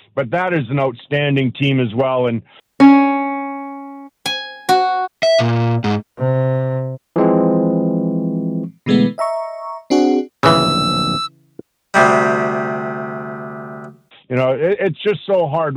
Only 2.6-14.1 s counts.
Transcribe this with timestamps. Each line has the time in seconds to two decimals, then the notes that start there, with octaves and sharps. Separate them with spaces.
2.80 C#4
4.26 G#5
4.69 F#4
5.23 E5
5.39 A#2
5.84 G#2
6.18 C3
7.16 E3 F3 G#3 C4
8.86 B2 D3 E3 G#3 A3 B3
9.18 D#5 E5 A#5 C#6
9.90 C4 D4 F#4 G#4 F#5
10.43 D1 A#1 C#3 E3 E6
11.94 D2 C3 G3